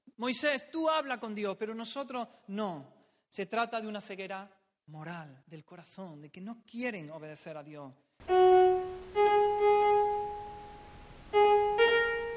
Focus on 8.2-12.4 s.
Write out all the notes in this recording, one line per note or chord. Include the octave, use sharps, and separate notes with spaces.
F#4
G#4
G#4
G#4
A#4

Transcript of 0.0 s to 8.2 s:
Moisés, tú habla con Dios, pero nosotros no. Se trata de una ceguera moral, del corazón, de que no quieren obedecer a Dios,